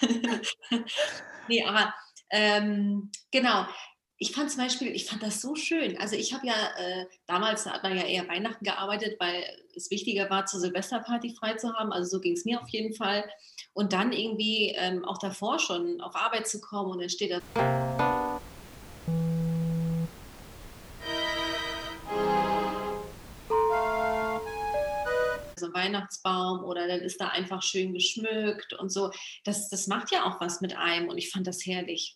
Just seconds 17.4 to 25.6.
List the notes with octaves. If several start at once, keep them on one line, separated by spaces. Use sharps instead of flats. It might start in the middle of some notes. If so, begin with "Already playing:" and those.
C3 A#3
B3 D4
E3
E4 A#4 D#5 G6 A#6 B6
E3 G3 C4 D#4 G#4 C5
A4 A#5 C6
A3 F5
G#5
D5
B4 D#5 F#6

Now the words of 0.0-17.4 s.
nee, aber ähm, genau ich fand zum Beispiel, ich fand das so schön. Also ich habe ja, äh, damals hat man ja eher Weihnachten gearbeitet, weil es wichtiger war, zur Silvesterparty frei zu haben. Also so ging es mir auf jeden Fall. Und dann irgendwie ähm, auch davor schon auf Arbeit zu kommen und dann steht da